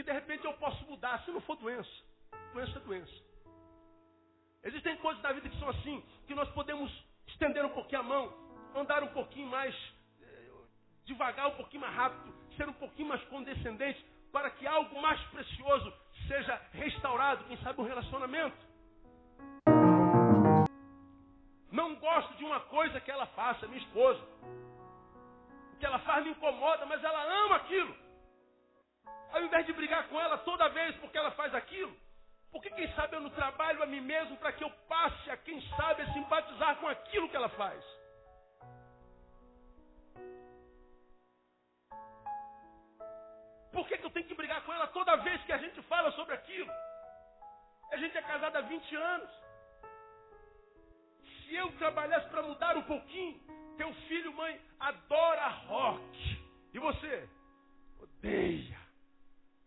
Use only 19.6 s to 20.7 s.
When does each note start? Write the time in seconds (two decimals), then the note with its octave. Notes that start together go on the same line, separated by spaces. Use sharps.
19.67 A#2 D#4
19.82 F3
19.98 F3
20.13 A#2
20.29 G#2
20.45 D#3